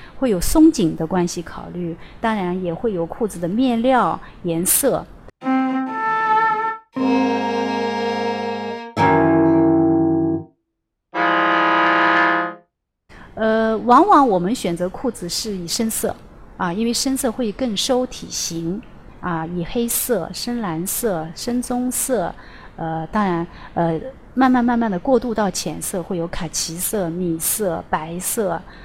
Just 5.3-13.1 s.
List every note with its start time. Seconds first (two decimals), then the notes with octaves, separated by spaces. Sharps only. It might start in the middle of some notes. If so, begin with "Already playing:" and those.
5.43 C4
5.92 A4
6.96 G#2 A#3 C4 A#4
8.97 F#2 D#3 E3 E5
11.15 E3 F3 G3 G#3